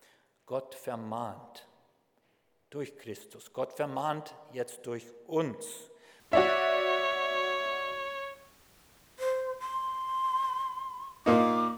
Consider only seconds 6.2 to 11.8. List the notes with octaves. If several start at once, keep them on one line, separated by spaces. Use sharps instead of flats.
F#4 C#5 D5 E5
C5
C6
A#2 A#3 D#4 D6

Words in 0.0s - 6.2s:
Gott vermahnt durch Christus. Gott vermahnt jetzt durch uns.